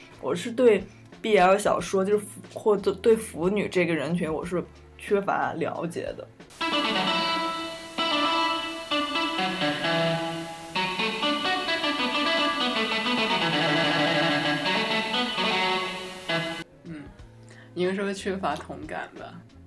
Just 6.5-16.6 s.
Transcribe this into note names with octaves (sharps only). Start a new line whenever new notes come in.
E4
D4
A3
F#3
E4
E4
D4
E4
D4
E4
F#3
D3
E3
F#3
A3
D4
F#4
E4
D4
B3
D4
E4
D4
B3
A3
A3
B3
A3
F#3
E3
D3
E3
D3
E3
D3
E3
D3
E3
D3
E3
D3
D3
F#3
A3
A3
B3
F#3
A3
F#3
E3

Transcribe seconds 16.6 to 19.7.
嗯，应该说缺乏同感吧。